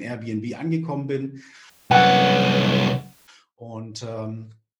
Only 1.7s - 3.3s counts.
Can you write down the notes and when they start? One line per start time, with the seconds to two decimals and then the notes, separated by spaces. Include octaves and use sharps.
1.91 C2 F#2 B4 F#5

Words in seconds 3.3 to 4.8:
Und ähm,